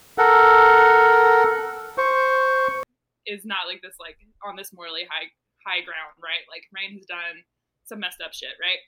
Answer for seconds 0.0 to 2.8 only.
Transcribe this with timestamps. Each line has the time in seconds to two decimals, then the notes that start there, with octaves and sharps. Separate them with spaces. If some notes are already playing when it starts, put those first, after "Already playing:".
0.18 A4 A#4 F#5
1.98 C5 C#6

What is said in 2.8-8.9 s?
is not like this like on this morally high high ground, right? Like Raihn has done some messed up shit, right?